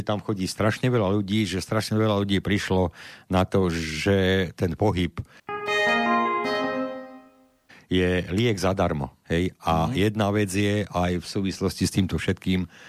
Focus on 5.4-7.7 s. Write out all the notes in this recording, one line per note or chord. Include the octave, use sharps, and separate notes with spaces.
G#4
G#4 D#5
A#3
F4
G#4
C4 D#5
C4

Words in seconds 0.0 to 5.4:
tam chodí strašne veľa ľudí, že strašne veľa ľudí prišlo na to, že ten pohyb